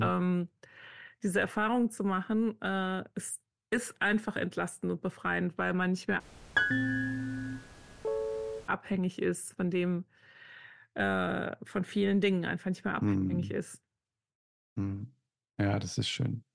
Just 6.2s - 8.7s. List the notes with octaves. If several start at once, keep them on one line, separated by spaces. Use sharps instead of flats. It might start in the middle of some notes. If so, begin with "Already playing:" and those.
F#6 G#6
A#2 C4 A6
A4 C#5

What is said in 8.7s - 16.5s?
abhängig ist von dem, äh, von vielen Dingen, einfach nicht mehr abhängig mhm. ist. Mhm. Ja, das ist schön.